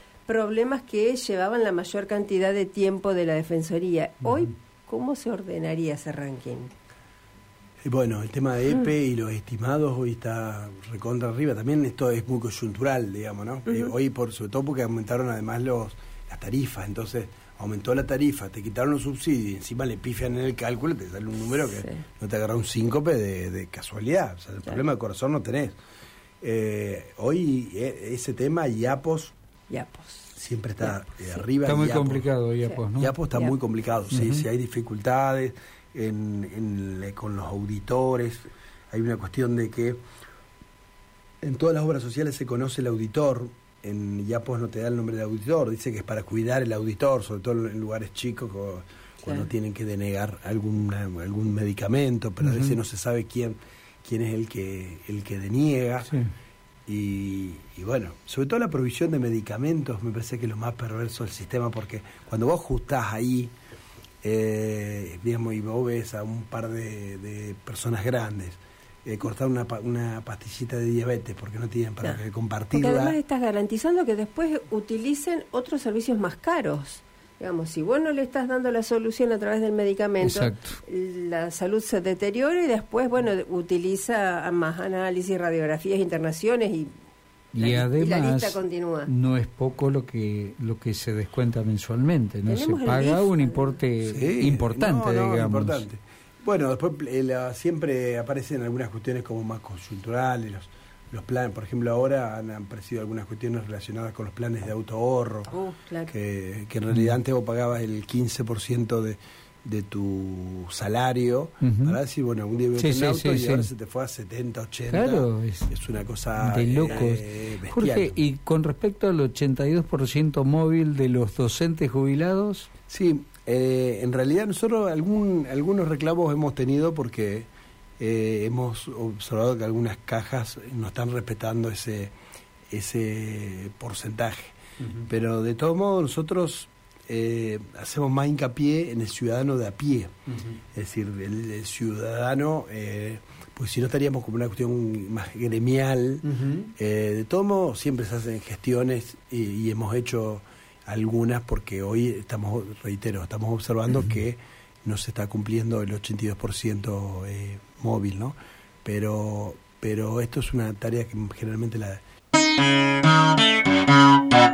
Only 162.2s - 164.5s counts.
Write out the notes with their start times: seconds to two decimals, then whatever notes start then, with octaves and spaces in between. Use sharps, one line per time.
162.34 D#4
162.58 C#3
163.03 D#3
163.37 A3
163.65 F#2
163.87 C#3
164.31 A#2